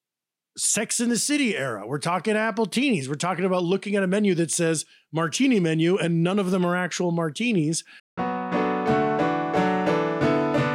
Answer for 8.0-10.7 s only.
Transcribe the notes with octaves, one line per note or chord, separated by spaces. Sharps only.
F#3 B3 F#4
F#3 B3 D4 F#4 A4
D3 A3 F#4 A4
E3 D4 F#4
F#3 D4 F#4 A4
E3 D4 A4
D3 B3 E4 A4
D3 B3 D4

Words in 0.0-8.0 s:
Sex in the City era. We're talking Appletinis. We're talking about looking at a menu that says martini menu, and none of them are actual martinis.